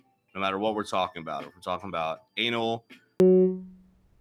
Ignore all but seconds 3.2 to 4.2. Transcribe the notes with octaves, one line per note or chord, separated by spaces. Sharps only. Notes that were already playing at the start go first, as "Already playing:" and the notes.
Already playing: F#3